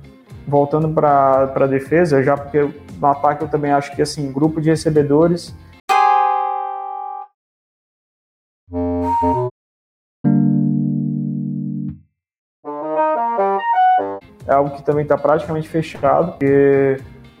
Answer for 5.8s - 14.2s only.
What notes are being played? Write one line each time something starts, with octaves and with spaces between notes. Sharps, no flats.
G4 G#4 C5 G#5
F2
A#5
F2
B2
D3 G3 A#3 D4
D3
D#3
D#4
A#3
G3
A#5
F#5
G2